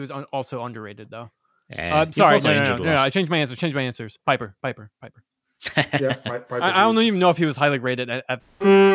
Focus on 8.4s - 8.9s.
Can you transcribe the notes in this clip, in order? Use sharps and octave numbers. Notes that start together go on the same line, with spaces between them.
G3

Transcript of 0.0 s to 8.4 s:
was un- also underrated though. Yeah, Uh, sorry, no, no, no, no, no. I changed my answers. Changed my answers. Piper, Piper, Piper. Yeah, Pi- Piper's I, I don't even know if he was highly rated at, at